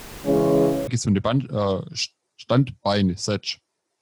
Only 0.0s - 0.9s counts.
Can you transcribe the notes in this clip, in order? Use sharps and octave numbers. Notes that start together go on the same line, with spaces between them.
C#3 E3 G#3 C#4